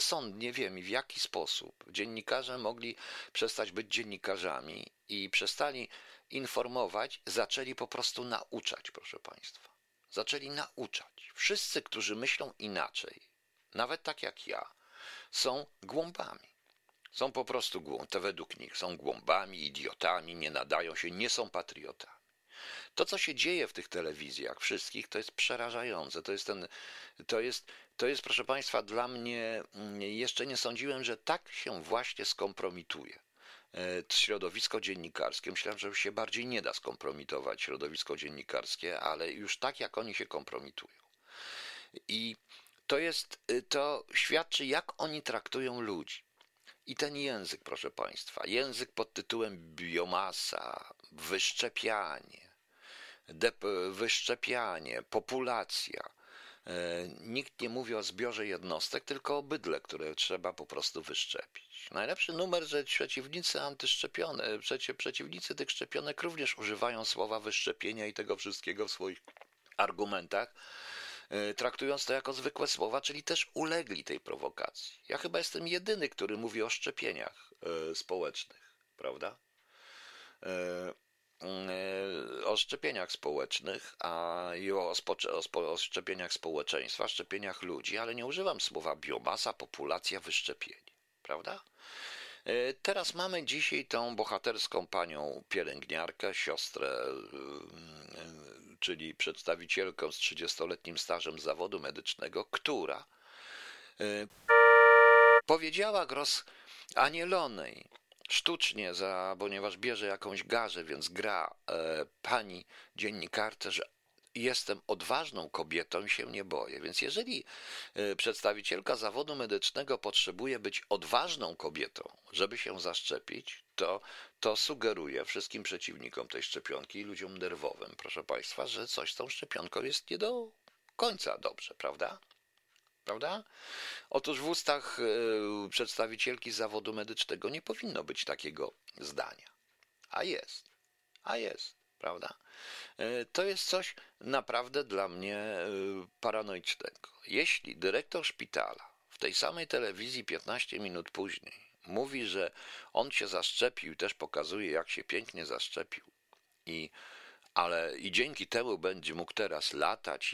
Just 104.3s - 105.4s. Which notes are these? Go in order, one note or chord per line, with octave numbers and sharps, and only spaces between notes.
A#4 D5